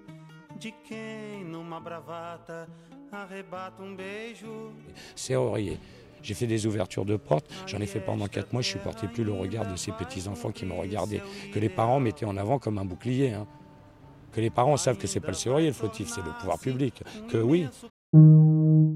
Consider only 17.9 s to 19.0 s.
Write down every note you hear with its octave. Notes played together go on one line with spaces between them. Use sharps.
D#3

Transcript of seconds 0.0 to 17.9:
de quem numa bravata arrebata um beijo. C'est Aurier. J'ai fait des ouvertures de portes, j'en ai fait pendant 4 mois, je supportais plus le regard de ces petits-enfants qui me regardaient, que les parents mettaient en avant comme un bouclier. hein. Que les parents savent que c'est pas le serrurier le fautif, c'est le pouvoir public. Que oui,